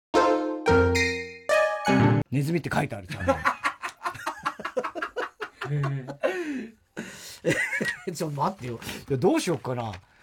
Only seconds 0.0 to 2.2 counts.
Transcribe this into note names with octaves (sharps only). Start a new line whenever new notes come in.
D#4 F4 A4 C5
F2 F3 A#4 G5
A#6 C7 D7 D#7
D5 D#5 G#5
C3 G3 G#5 F#6 C#7
A#2 D3 D4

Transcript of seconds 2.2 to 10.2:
ネズミって書いてあるじゃん。ちょっと待ってよ。どうしようかな。